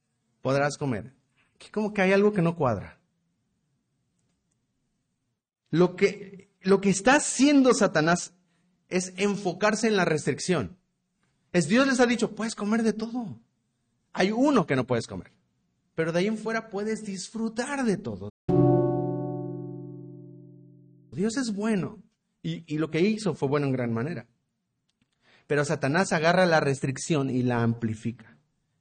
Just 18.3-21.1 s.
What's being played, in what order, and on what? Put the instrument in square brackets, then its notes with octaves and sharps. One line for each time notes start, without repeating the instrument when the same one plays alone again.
[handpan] C3 F3 D4 F#4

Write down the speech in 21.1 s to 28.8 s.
Dios es bueno. Y, y lo que hizo fue bueno en gran manera. Pero Satanás agarra la restricción y la amplifica.